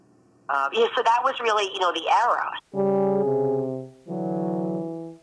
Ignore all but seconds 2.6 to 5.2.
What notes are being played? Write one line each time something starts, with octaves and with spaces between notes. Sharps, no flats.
C#3 G3 G#4
C3
D3 E3 F#3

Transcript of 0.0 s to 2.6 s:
Uh, yeah, so that was really, you know, the era.